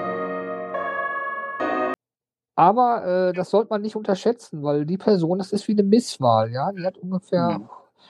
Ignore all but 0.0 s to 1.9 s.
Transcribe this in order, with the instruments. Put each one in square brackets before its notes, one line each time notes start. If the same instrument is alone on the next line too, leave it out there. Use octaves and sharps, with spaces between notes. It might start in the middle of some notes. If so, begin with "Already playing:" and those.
Already playing: [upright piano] A#2 F#3 A#3 C#4 F4 [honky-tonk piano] D#5
[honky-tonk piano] C#5
[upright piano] C4 D#4 F#4 C5 [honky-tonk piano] D#5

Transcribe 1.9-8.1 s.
aber äh, das sollte man nicht unterschätzen, weil die Person, das ist wie eine Misswahl, ja. Die hat ungefähr